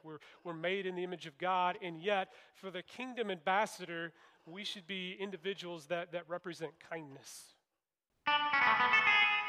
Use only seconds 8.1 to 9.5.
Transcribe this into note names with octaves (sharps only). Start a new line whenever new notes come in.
D4
C#4
B3
A3
B3
A4
G#4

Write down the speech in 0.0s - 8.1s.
We're, we're made in the image of God. And yet, for the kingdom ambassador, we should be individuals that, that represent kindness